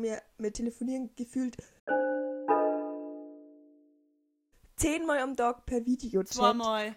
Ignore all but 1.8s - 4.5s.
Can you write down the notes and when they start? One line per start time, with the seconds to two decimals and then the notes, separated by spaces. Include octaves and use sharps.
1.88 D4 C5 D5
2.48 D4 F4 A4 B4 D#5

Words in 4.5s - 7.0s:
zehnmal am Tag per Video. Zweimal.